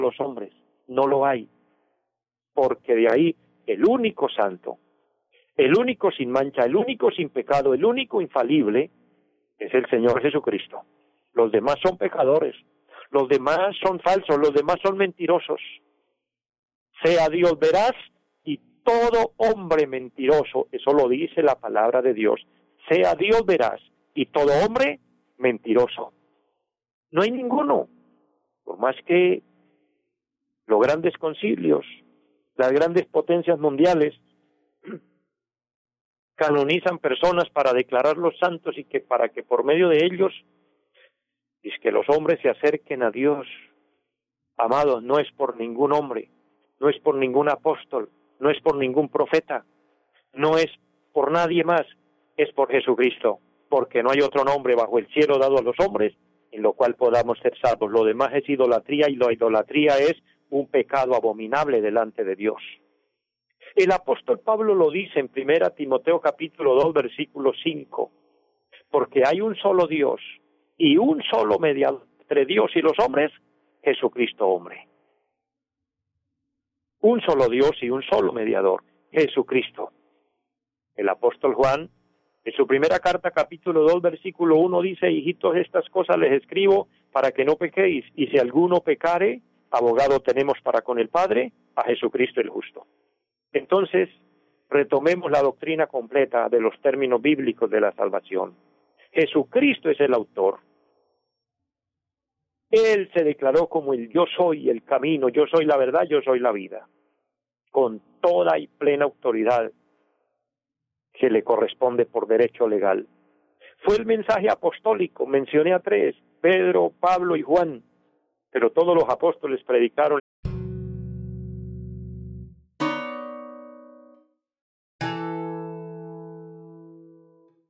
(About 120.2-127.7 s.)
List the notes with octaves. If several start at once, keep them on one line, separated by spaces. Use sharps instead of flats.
D2 B2 E3 F#3
B3 D#4 C#5 D5
E3 A4